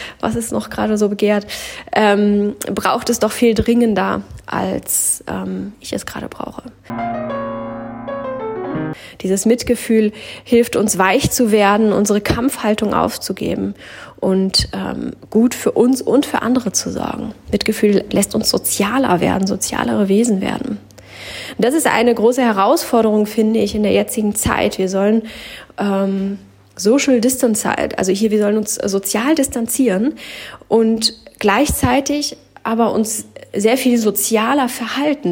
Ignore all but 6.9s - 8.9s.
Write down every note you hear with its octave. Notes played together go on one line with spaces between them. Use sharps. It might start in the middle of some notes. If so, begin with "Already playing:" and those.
Already playing: C2 A#2
F5
D#5
C#5
C#5
C5
A4
F#4
C#4
C3 D#3 D#4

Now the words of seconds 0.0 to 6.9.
was ist noch gerade so begehrt, ähm, braucht es doch viel dringender, als ähm, ich es gerade brauche.